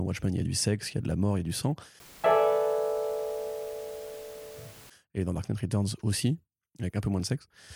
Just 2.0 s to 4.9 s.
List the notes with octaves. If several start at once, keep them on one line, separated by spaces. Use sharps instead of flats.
A4 B4 D5 E5 G#5